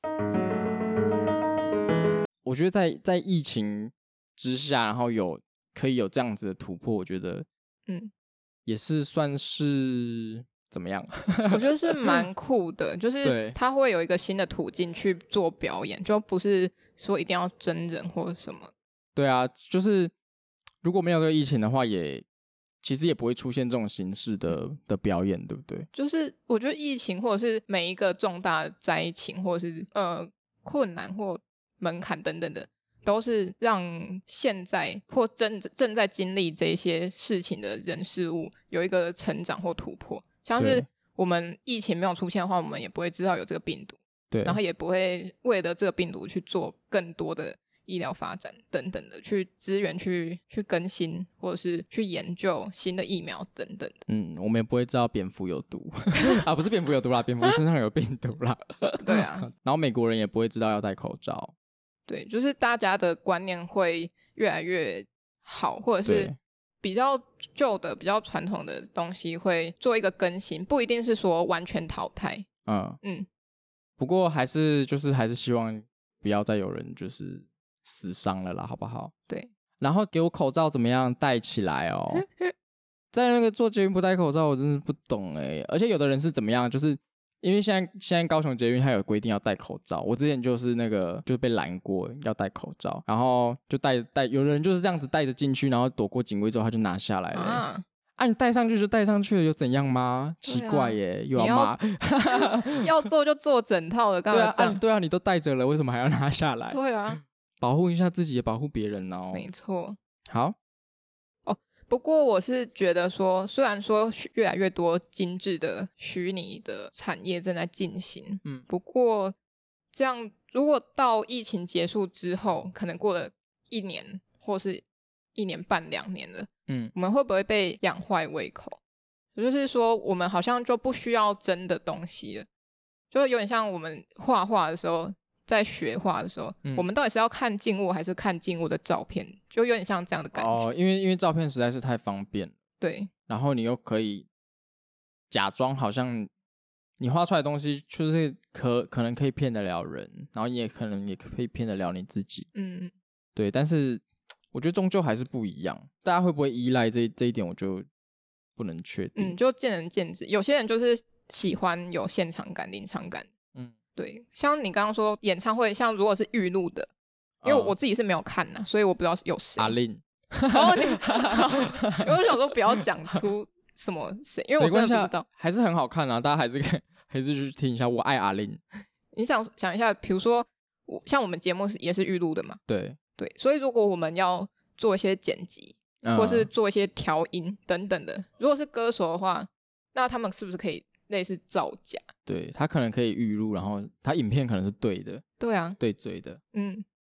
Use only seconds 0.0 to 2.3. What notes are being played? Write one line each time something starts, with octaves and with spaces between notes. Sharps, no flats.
D#4
G#2
F#3
A3
A3
A3
G#2
D#4
D#4
D#4
D#4
G#3
E3
G#3